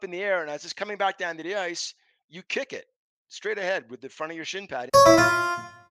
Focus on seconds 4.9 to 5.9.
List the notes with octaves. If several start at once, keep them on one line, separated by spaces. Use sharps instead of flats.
C#5
E4
F4